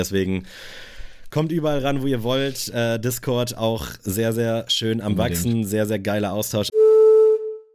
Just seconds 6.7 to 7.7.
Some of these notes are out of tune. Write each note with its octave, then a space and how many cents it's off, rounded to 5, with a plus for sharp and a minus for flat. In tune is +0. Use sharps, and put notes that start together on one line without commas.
A4 -15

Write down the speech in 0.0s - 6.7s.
Deswegen kommt überall ran, wo ihr wollt. Äh, Discord auch sehr, sehr schön am Unbedingt. Wachsen, sehr, sehr geiler Austausch.